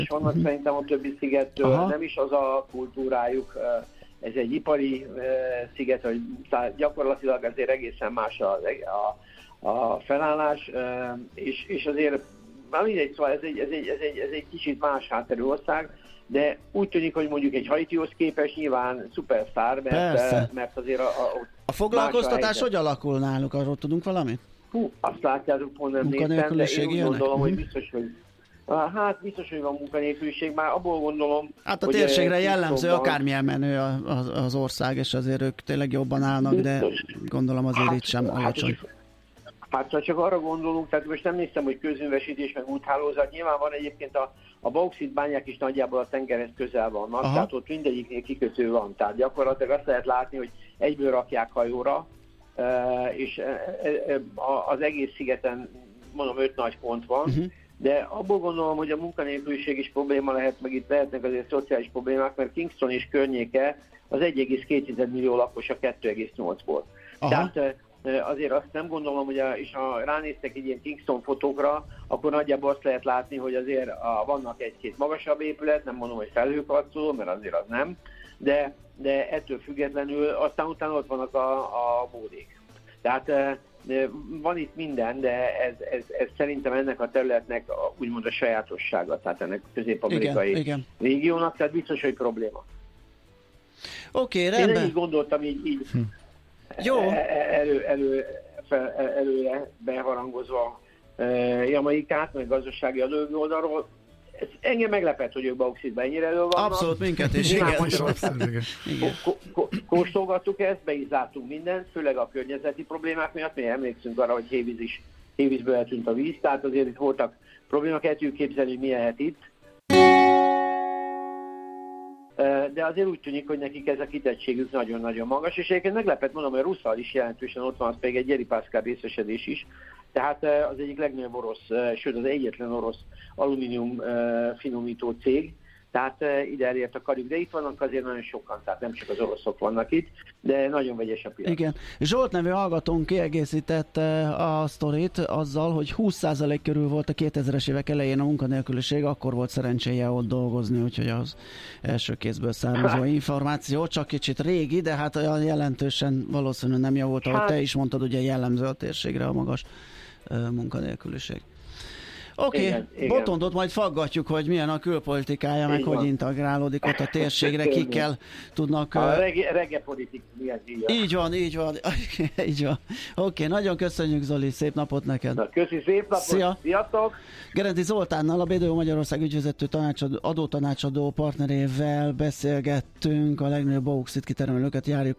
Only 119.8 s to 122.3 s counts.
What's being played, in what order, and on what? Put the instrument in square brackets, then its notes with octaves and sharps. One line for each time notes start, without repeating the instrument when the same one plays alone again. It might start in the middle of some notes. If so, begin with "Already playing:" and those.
[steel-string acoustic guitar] C#4 F#4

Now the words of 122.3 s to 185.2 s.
de azért úgy tűnik, hogy nekik ez a kitettségük nagyon-nagyon magas, és egyébként meglepett, mondom, hogy a Russzal is jelentősen ott van, az pedig egy Jerry Pascal részesedés is, tehát az egyik legnagyobb orosz, sőt az egyetlen orosz alumínium finomító cég, tehát uh, ide elért a karjuk, de itt vannak azért nagyon sokan, tehát nem csak az oroszok vannak itt, de nagyon vegyes a piac. Igen. Zsolt nevű hallgatónk kiegészítette a sztorit azzal, hogy 20% körül volt a 2000-es évek elején a munkanélküliség, akkor volt szerencséje ott dolgozni, úgyhogy az első kézből származó információ, csak kicsit régi, de hát olyan jelentősen valószínűleg nem javult, ahogy hát. te is mondtad, ugye jellemző a térségre a magas munkanélküliség. Oké, okay. Botondot majd faggatjuk, hogy milyen a külpolitikája, meg hogy integrálódik ott a térségre, kikkel tudnak... A rege, rege politik, Így van, így van, így van. Oké, okay, nagyon köszönjük Zoli, szép napot neked. Na, köszi, szép napot, Szia. sziasztok! Gerendi Zoltánnal, a BDO Magyarország ügyvezető tanácsadó, adótanácsadó partnerével beszélgettünk, a legnagyobb bauxit kitermelőket járjuk